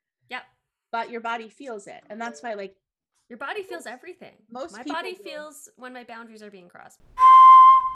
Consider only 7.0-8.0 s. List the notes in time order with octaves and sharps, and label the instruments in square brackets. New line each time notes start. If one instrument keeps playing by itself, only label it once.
[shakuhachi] C6